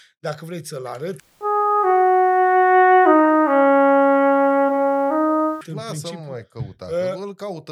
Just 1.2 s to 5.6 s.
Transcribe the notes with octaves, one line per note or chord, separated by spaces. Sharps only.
G#4
F#4
D#4
C#4
C#4
D#4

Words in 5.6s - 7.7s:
În Lasă principiu, nu mai căuta, Uh, că îl caută.